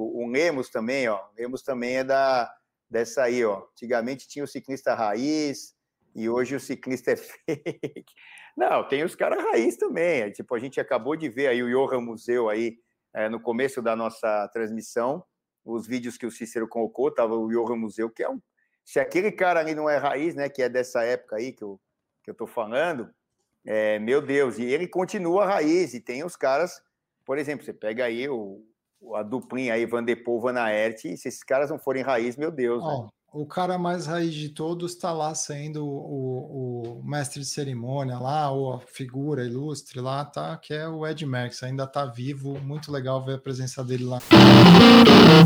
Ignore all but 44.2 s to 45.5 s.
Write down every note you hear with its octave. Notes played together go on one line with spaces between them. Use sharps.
B2 G3 A3 D4 E4
E3 F3 G4
A#3 C4
F#3 G3 A#3 D4 G#4 A4
E3 A#4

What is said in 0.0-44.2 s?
O Lemos também, ó, o Lemos também é da dessa aí, ó. Antigamente tinha o ciclista raiz e hoje o ciclista é fake. Não, tem os caras raiz também. Tipo, a gente acabou de ver aí o Johan Museu aí é, no começo da nossa transmissão, os vídeos que o Cícero colocou, tava o Johan Museu, que é um. Se aquele cara ali não é raiz, né, que é dessa época aí que eu, que eu tô falando, é, meu Deus, e ele continua raiz, e tem os caras, por exemplo, você pega aí o, a duplinha aí, Van de Van Aert, e se esses caras não forem raiz, meu Deus, oh, né? O cara mais raiz de todos está lá sendo o, o, mestre de cerimônia lá, ou a figura ilustre lá, tá? Que é o Ed Merckx, ainda está vivo, muito legal ver a presença dele lá